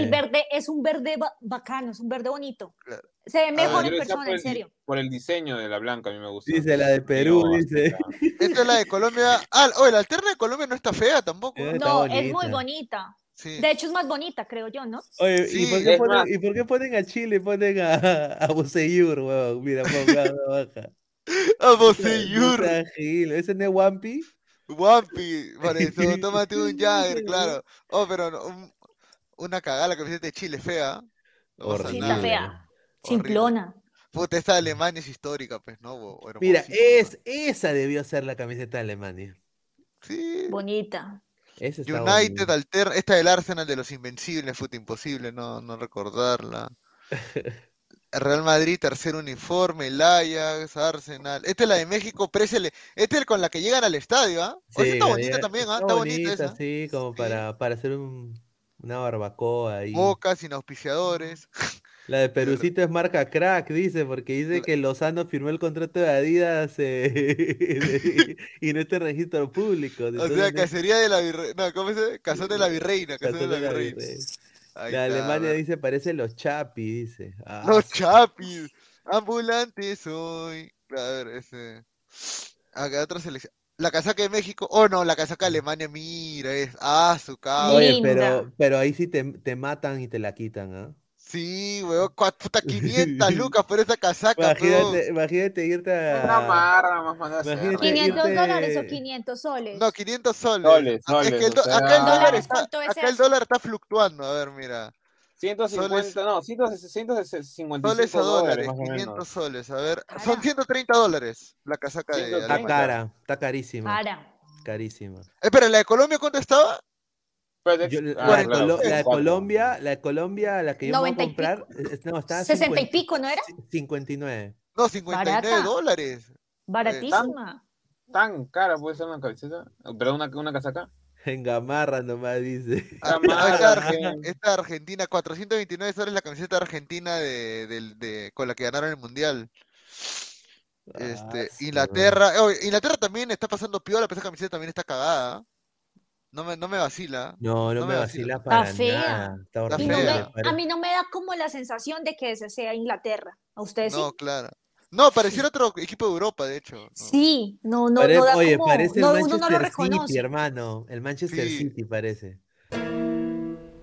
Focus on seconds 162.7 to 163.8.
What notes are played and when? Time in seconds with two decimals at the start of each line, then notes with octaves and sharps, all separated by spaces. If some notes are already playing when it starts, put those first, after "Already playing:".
162.72 E3 A#3 E4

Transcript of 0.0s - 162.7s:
el verde es un verde ba- bacano, es un verde bonito. Claro. Se ve mejor yo en persona, en el, serio. por el diseño de la blanca, a mí me gusta. Dice la de Perú, Digo, dice. Esta es la de Colombia. Ah, oye, la alterna de Colombia no está fea tampoco. Eh, No, es muy bonita. Sí. De hecho, es más bonita, creo yo, ¿no? Oye, Sí, ¿y, por qué ponen, ¿y por qué ponen a Chile? Ponen a, a Boseyur, weón. Mira, ponga baja. Sea gil, ¿Ese no es Wampi? Wampi, por eso, tómate un Jagger, claro. Oh, pero no, un- una cagada la camiseta de Chile, fea. No Sí, está fea. Simplona. Puta, esta de Alemania es histórica, pues, ¿no? Bo- Mira, es, esa debió ser la camiseta de Alemania. Sí. Bonita. Está United alterna, esta del Arsenal de los Invencibles, fue imposible no, no recordarla. Real Madrid, tercer uniforme, el Ajax, Arsenal. Esta es la de México, présele. Esta es con la que llegan al estadio, ¿ah? Sí, está bonita de- también, ¿ah? está Está bonita bonita, esa. sí, como Sí. para, para hacer un- una barbacoa ahí. Boca, sin auspiciadores. La de Perucito es marca crack, dice, porque dice que Lozano firmó el contrato de Adidas eh, de- y no está en registro público. O sea, cacería de la virreina. No, ¿cómo se dice? Cazón de la virreina, cazón de la virreina. Ahí La está, Alemania dice, parece los Chapi, dice. Ah, Los chapis, ambulantes soy. A ver, ese. Acá otra selección. La casaca de México. Oh, no, la casaca de Alemania, mira, es. Ah, su cabrón. Oye, pero, pero ahí sí te, te matan y te la quitan, ¿ah? Sí, weón, puta 500 lucas por esa casaca, Imagínate, weón. imagínate irte Una a... marra más mandar a hacer. Imagínate 500 irte- dólares o 500 soles. No, 500 soles. Soles, Ah, es soles, que el o do- sea- acá el dólar ¿Dólares está, acá el dólar está fluctuando. A ver, mira. 150, no, 155 Soles a dólares dólares, más o 500 menos. soles. A ver, Cara. son 130 dólares la casaca de 130. Está Alemania. cara, está carísima, Para. carísima. Espera, ¿la de Colombia cuánto estaba? Yo- la, ah, de claro, la de 24. Colombia, la de Colombia, la que yo voy a 90 y comprar, es- no, está 60 y pico, ¿no era? 59. No, 59 Barata. dólares. Baratísima. Tan cara puede ser una camiseta. Perdón, una, una casaca. En gamarra nomás dice. Ah, Camarada, esta, Arge- weón. esta Argentina, 429 soles la camiseta argentina de, del- de- con la que ganaron el mundial. Este, Ah, sí, Inglaterra, oh, Inglaterra también está pasando piola, pero esa camiseta también está cagada. No me, no me vacila. No, no, No me me vacila vacila. para Está fea. nada. Está Y no me- a mí no me da como la sensación de que ese sea Inglaterra. ¿A ustedes No, sí? claro. No, pareciera otro equipo de Europa, de hecho. ¿no? Sí, no, no, Pare- no da Oye, como, parece no, el Manchester reconoce. City, hermano. El Manchester Sí. City parece.